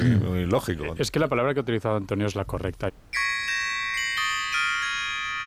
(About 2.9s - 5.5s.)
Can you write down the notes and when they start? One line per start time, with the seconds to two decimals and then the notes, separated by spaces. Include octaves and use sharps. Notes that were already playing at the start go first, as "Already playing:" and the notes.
3.13 C#6 G#6 A#6 B6 C#7 D7
3.48 G6 G#6 A#6 E7
3.94 C7 F#7
4.17 C#6 D#6 A6 D7 G7
4.52 D#6 F6 A6 D7 D#7
4.82 G#6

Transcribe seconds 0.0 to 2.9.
muy, lógico. Es que la palabra que ha utilizado Antonio es la correcta.